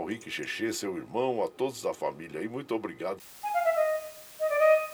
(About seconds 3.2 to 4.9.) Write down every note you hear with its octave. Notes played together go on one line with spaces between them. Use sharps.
G#5
F5
E5
D#5
D#5
D5
D#5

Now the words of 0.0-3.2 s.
Rick Cheche, seu irmão, a todos da família aí. Muito obrigado,